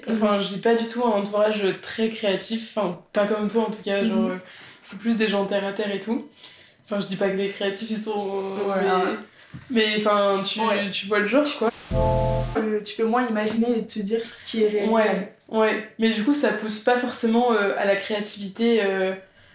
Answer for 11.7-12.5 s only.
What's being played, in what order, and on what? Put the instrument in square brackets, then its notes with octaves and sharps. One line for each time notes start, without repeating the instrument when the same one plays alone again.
[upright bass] E1 [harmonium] F3 A3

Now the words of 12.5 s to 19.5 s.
Euh, tu peux moins imaginer et te dire ce qui est réel. Ouais, ouais. Mais du coup, ça pousse pas forcément euh, à la créativité, euh,